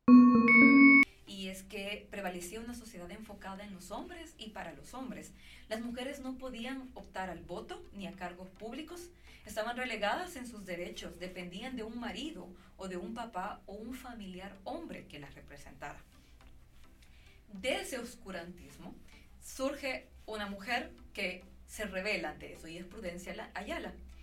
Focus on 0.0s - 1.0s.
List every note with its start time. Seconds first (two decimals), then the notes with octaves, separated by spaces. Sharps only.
0.08 B3 C#6
0.35 A#3
0.48 C#7
0.62 C#4